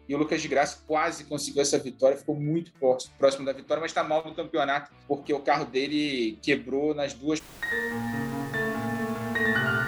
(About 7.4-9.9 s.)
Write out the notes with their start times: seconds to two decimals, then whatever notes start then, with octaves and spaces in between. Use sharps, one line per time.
7.63 A#6
7.72 A#3 A6
7.91 A#2
8.12 C#3
8.32 C#3
8.53 A3 A6
8.74 A#2
8.94 A3
9.15 A#2
9.35 A3 A#6
9.45 A6
9.55 C3 F#6
9.66 F6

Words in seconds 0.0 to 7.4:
E o Lucas de Graça quase conseguiu essa vitória, ficou muito próximo da vitória, mas está mal no campeonato, porque o carro dele quebrou nas duas